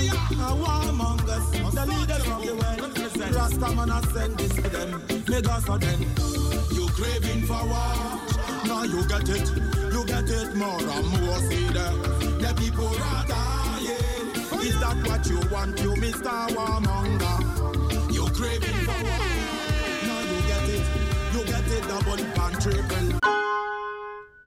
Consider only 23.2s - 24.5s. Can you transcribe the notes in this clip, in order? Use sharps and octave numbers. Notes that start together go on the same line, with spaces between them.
G#4 C6 F#6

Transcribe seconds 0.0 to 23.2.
You craving for. Now you get it. You get it more and more. See. The people are dying. Is that what you want, you Mr. triple.